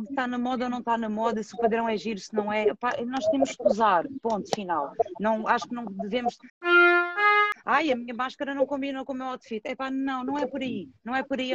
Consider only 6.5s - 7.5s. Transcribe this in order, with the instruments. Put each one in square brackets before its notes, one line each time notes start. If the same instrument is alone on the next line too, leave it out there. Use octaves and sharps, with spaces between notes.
[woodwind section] F4
G#4